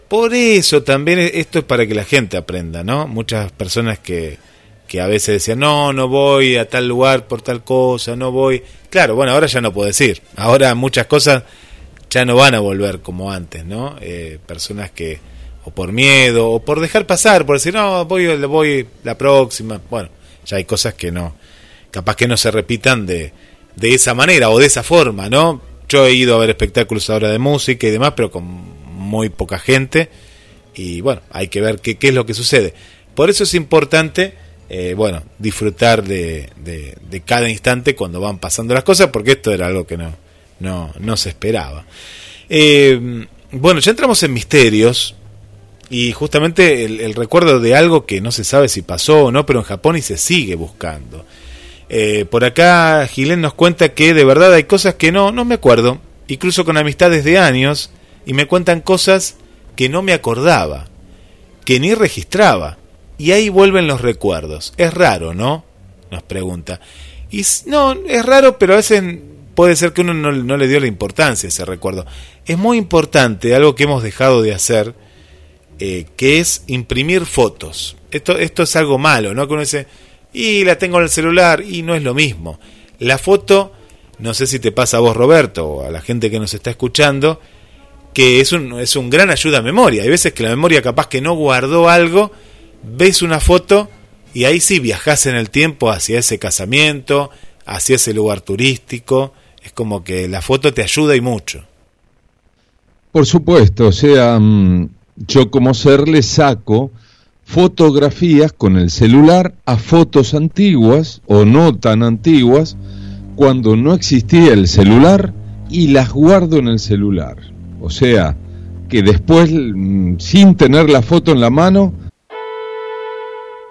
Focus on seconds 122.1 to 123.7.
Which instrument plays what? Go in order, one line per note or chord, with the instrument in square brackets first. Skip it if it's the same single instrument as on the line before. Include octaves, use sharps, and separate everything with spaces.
[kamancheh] A4 B4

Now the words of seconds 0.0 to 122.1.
Por eso también esto es para que la gente aprenda, ¿no? Muchas personas que, que a veces decían, no, no voy a tal lugar por tal cosa, no voy. Claro, bueno, ahora ya no puedo decir. Ahora muchas cosas ya no van a volver como antes, ¿no? Eh, personas que, o por miedo, o por dejar pasar, por decir, no, voy, voy la próxima. Bueno, ya hay cosas que no, capaz que no se repitan de, de esa manera o de esa forma, ¿no? Yo he ido a ver espectáculos ahora de música y demás, pero con muy poca gente. Y bueno, hay que ver qué, qué es lo que sucede. Por eso es importante, eh, bueno, disfrutar de, de, de cada instante cuando van pasando las cosas, porque esto era algo que no, no, no se esperaba. Eh, bueno, ya entramos en misterios y justamente el, recuerdo de algo que no se sabe si pasó o no, pero en Japón y se sigue buscando. Eh, por acá Gilén nos cuenta que de verdad hay cosas que no, no me acuerdo, incluso con amistades de años, y me cuentan cosas que no me acordaba, que ni registraba. Y ahí vuelven los recuerdos. Es raro, ¿no? Nos pregunta. Y no, es raro, pero a veces puede ser que uno no, no le dio la importancia a ese recuerdo. Es muy importante, algo que hemos dejado de hacer, eh, que es imprimir fotos. Esto, esto es algo malo, ¿no? Que uno dice, y la tengo en el celular, y no es lo mismo. La foto, no sé si te pasa a vos, Roberto, o a la gente que nos está escuchando, que es un, es un gran ayuda a memoria. Hay veces que la memoria capaz que no guardó algo, ves una foto y ahí sí viajás en el tiempo hacia ese casamiento, hacia ese lugar turístico. Es como que la foto te ayuda y mucho. Por supuesto, o sea, mm, yo como ser le saco fotografías con el celular a fotos antiguas o no tan antiguas cuando no existía el celular y las guardo en el celular. O sea, que después, mm, sin tener la foto en la mano,